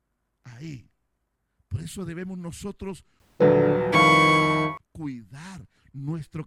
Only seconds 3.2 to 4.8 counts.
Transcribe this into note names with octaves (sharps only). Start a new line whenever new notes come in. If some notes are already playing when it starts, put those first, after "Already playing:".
D#1 A#1 D3 F#3 B4
C2 F2 D#3 F5 B5 C#6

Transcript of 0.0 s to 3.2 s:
ahí. Por eso debemos nosotros